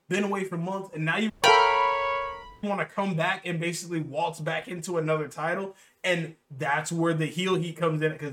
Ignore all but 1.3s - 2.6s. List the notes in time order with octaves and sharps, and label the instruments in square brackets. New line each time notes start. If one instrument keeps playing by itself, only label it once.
[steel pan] A4 F5 G5 [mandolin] A#4 [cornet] C#5 [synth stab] B5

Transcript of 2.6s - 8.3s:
want to come back and basically waltz back into another title. And that's where the heel heat comes in because